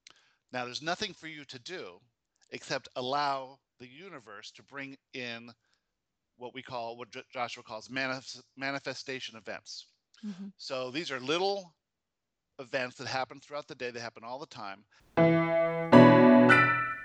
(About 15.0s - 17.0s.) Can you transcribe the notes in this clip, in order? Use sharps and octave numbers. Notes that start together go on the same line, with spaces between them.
E3
B2 E3 D4 C#5 B5
E6 F#6 A6 B6 D7